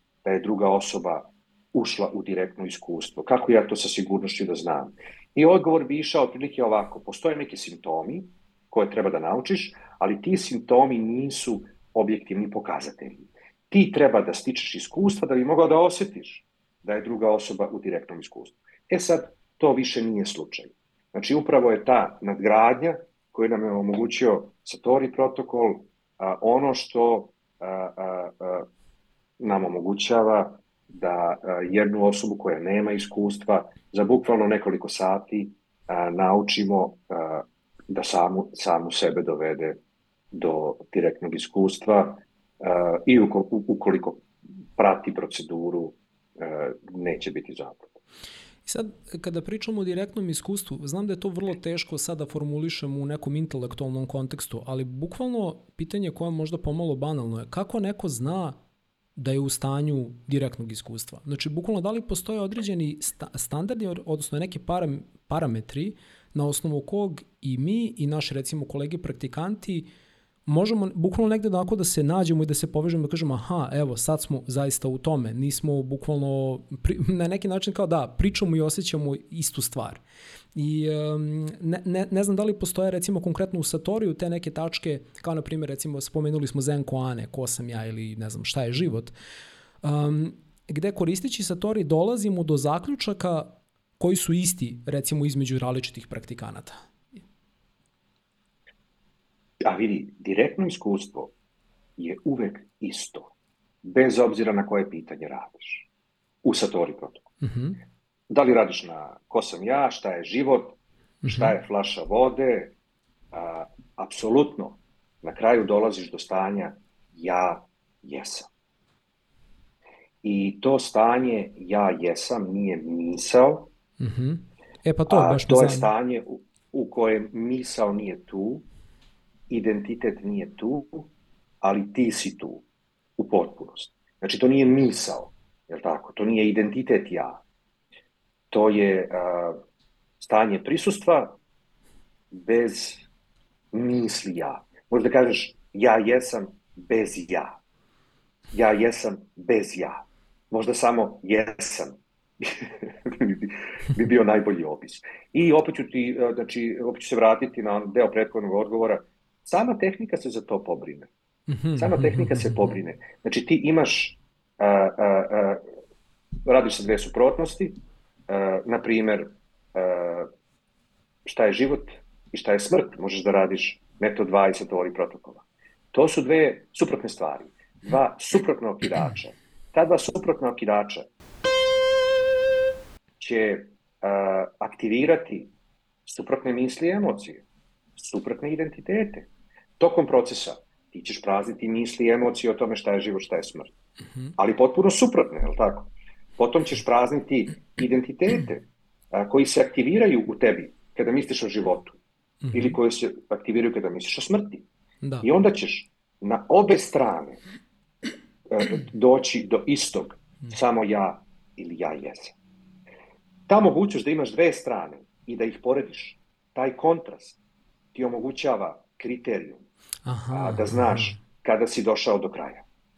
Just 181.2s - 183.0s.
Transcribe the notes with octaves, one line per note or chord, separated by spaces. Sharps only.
C5